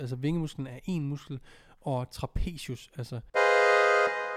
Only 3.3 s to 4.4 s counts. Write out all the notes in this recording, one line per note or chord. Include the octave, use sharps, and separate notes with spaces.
G#4 B4 C5 D#5 F5